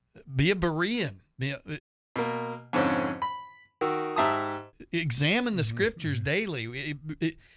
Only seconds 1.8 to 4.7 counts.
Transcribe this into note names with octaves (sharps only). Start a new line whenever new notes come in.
B2 A#3
F2 G#2 D3 C4 C#4
B5
D#3 F#4 A#4 E6
G#2 G4 E5 A5 A#5 D#6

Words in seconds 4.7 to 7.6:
examine the scriptures daily. It- it-